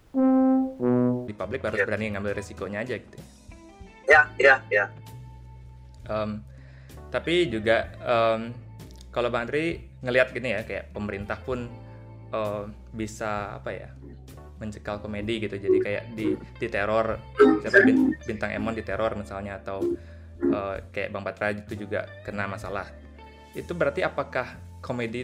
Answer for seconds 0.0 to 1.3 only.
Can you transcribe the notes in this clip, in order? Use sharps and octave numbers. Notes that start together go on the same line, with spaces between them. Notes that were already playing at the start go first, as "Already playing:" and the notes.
C4
B2